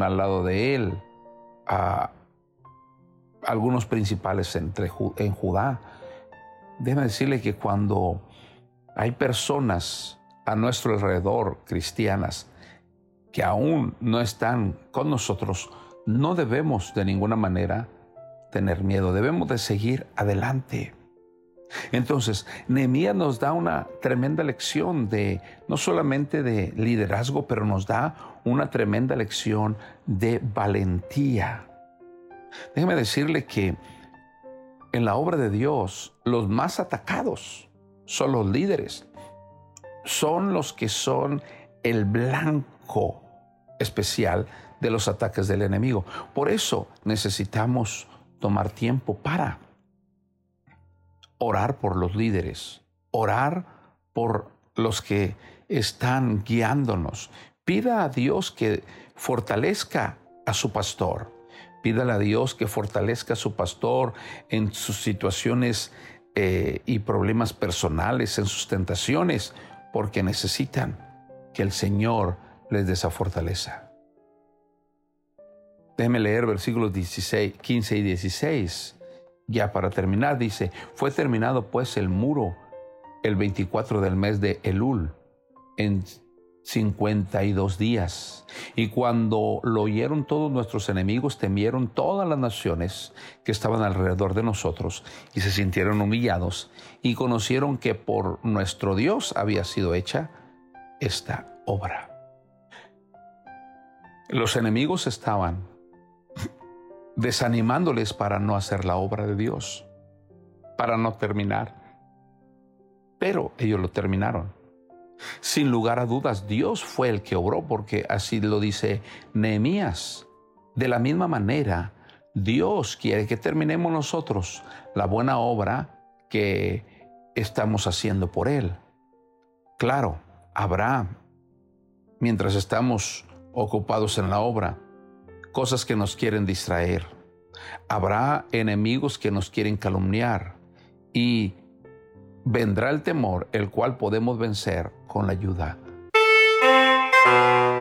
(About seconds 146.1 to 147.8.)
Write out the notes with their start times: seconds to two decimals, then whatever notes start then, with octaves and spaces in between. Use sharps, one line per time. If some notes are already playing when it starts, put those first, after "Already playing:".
146.14 A4
146.62 C4
147.12 C5
147.24 B2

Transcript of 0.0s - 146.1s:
al lado de él. algunos principales entre, en Judá. Déjame decirle que cuando hay personas a nuestro alrededor, cristianas, que aún no están con nosotros, no debemos de ninguna manera tener miedo, debemos de seguir adelante. Entonces, Nehemías nos da una tremenda lección de, no solamente de liderazgo, pero nos da una tremenda lección de valentía. Déjeme decirle que en la obra de Dios, los más atacados son los líderes, son los que son el blanco especial de los ataques del enemigo. Por eso necesitamos tomar tiempo para orar por los líderes, orar por los que están guiándonos. Pida a Dios que fortalezca a su pastor. Pídale a Dios que fortalezca a su pastor en sus situaciones eh, y problemas personales, en sus tentaciones, porque necesitan que el Señor les dé esa fortaleza. Déjeme leer versículos 16, 15 y 16. Ya para terminar, dice, fue terminado pues el muro el 24 del mes de Elul, en 52 días. Y cuando lo oyeron todos nuestros enemigos, temieron todas las naciones que estaban alrededor de nosotros y se sintieron humillados y conocieron que por nuestro Dios había sido hecha esta obra. Los enemigos estaban desanimándoles para no hacer la obra de Dios, para no terminar. Pero ellos lo terminaron. Sin lugar a dudas, Dios fue el que obró, porque así lo dice Nehemías. De la misma manera, Dios quiere que terminemos nosotros la buena obra que estamos haciendo por Él. Claro, habrá, mientras estamos ocupados en la obra, cosas que nos quieren distraer. Habrá enemigos que nos quieren calumniar y vendrá el temor, el cual podemos vencer con la ayuda